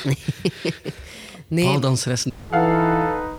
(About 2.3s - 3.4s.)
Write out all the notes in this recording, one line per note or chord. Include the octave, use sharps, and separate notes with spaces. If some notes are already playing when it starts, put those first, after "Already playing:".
E3 D#4 A4 B4 F5 F#5